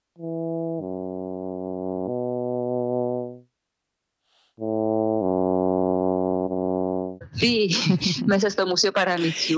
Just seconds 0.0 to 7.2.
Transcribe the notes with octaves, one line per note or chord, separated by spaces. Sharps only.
E3
F#2
B2
A2
F#2
F#2